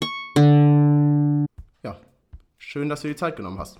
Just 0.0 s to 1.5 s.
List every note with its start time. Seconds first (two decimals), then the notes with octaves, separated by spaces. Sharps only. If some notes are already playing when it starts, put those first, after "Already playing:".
0.02 C#6
0.36 D3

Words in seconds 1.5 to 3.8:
ja, schön, dass du die Zeit genommen hast.